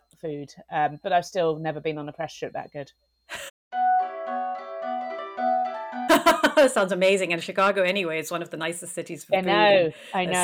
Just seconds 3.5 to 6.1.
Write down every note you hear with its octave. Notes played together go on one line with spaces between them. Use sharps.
B3 F#5
E4 G4 C#5
B3 C#5
E4 G4
B3 D5
E5
E4 G4
D5
B3 E5
E4 G4
A5
B3 G5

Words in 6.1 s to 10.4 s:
Sounds amazing. And Chicago, anyway, is one of the nicest cities for I know, I know.